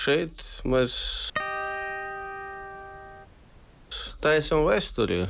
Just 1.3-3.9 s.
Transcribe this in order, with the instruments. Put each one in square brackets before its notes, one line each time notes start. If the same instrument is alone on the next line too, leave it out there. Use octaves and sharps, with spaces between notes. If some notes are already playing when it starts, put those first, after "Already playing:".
[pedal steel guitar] G4 D#5